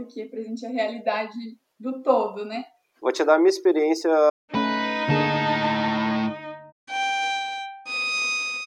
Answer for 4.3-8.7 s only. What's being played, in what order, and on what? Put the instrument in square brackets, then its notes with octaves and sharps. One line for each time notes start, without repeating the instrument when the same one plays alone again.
[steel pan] A3 C#4 [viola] D#4 [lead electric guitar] B4 B5
[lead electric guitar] A2 A5 [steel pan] D3 A#3 G#4
[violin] G5
D#6